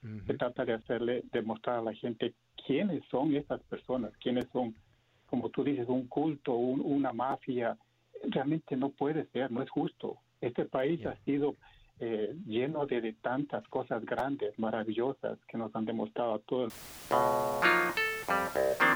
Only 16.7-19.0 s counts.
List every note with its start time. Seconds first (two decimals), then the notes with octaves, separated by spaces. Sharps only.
17.11 C#2 B2
17.62 F3 F#3 A#3 D#4 F4
17.97 A4
18.29 F2 G3
18.56 C2
18.80 D#3 F3 A#3 C4 D4